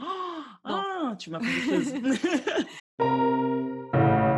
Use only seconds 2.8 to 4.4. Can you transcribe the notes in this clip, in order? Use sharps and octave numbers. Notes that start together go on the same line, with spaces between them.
C3 A#4 A#5
A1 A2 C#3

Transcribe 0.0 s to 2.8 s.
oh, ah, tu m'as.